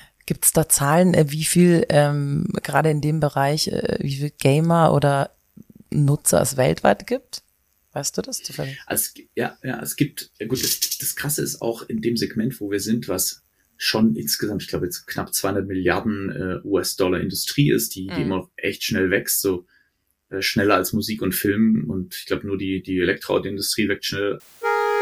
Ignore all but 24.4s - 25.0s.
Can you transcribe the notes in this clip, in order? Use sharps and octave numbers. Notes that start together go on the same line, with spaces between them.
G#4 A#4